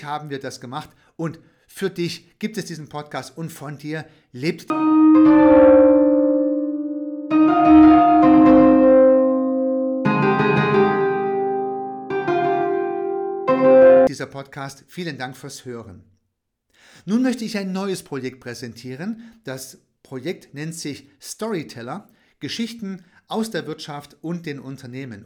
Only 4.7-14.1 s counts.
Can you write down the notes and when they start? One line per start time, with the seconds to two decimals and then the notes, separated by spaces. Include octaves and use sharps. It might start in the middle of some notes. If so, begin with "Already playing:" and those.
Already playing: D#4 D#5
5.15 C5
5.25 D4 D5
7.30 D#4 D#5
7.47 F4 F5
7.65 D#4 D#5
7.82 F4 F5
8.22 C4 C5
8.45 C4 C5
10.05 G#3 G#4
10.22 G4
10.39 G#3 G#4
10.56 G#3 G#4
10.74 G4
12.10 G4
12.27 F4
12.44 G4
13.48 C4 C5
13.64 G4
13.81 F4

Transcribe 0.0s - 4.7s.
haben wir das gemacht und für dich gibt es diesen Podcast und von dir lebt